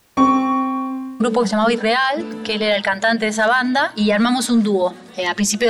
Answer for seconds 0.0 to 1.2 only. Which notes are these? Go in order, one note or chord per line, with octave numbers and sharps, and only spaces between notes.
C4 C#6